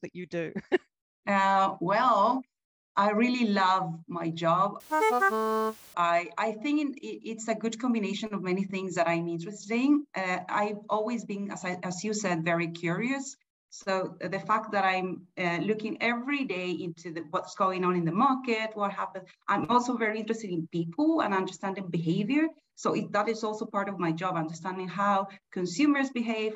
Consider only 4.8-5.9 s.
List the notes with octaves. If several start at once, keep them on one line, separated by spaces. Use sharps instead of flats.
D#4
A4
B3
G4
A3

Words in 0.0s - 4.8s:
that you do? Uh, well, I really love my job.